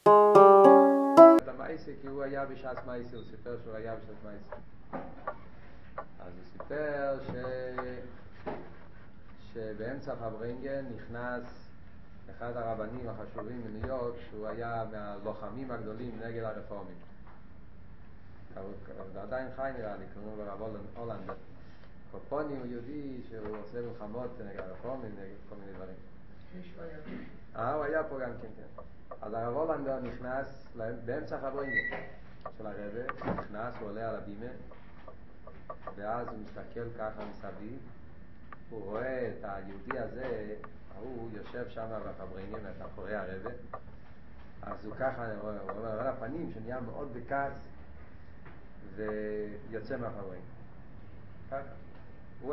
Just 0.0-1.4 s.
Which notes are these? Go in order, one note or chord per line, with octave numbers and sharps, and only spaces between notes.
G#3
G3
C#4
E4